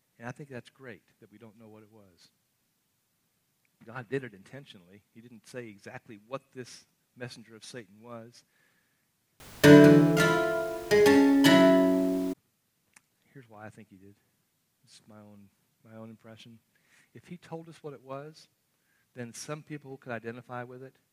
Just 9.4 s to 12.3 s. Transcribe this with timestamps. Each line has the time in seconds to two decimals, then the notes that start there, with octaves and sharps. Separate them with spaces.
9.64 D3 F#3 E4 C5
9.84 E3
10.17 E4 F4 E5 F5
10.91 G#3
11.06 C#4 A5
11.44 F#3 E4 A5 B5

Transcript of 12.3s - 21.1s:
Here's why I think he did. This is my own, my own impression. If he told us what it was, then some people could identify with it,